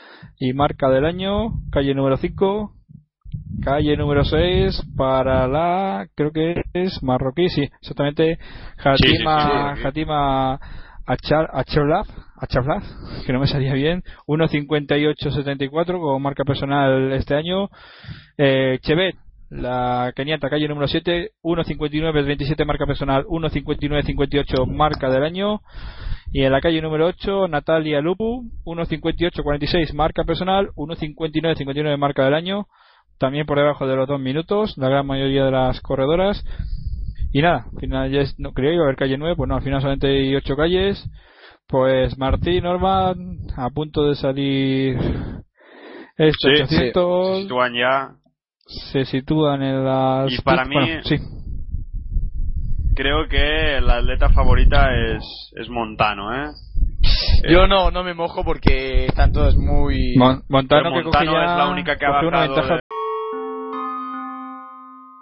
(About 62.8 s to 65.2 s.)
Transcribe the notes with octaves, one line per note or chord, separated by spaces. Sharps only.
A4 A#5 C#6
C4
C4 C6 D#6
C4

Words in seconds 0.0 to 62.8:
y marca del año, calle número 5. Calle número 6 para la, creo que es marroquí, sí, exactamente, Hatima, Sí, sí, sí, marroquí. Hatima Achar, Acharlaf, Acharlaf, que no me salía bien, 1.58.74 como marca personal este año. Eh, Chevet, la keniata, calle número 7, 1.59.27 marca personal, 1.59.58 marca del año. Y en la calle número 8, Natalia Lupu, 1.58.46 marca personal, 1.59.59 marca del año. También por debajo de los dos minutos, la gran mayoría de las corredoras. Y nada, al final ya es- no creía que iba a haber calle 9, pues no, al final solamente hay 8 calles. Pues Martín, Norman, a punto de salir estos Sí, sí. 800, Se sitúan ya. se sitúan en las... Y para mí- bueno, sí, Creo que la atleta favorita es, es Montano, ¿eh? Yo no, no me mojo porque están todas muy... Mon- Montano Pero que Montano coge ya es la única que ha una ventaja de-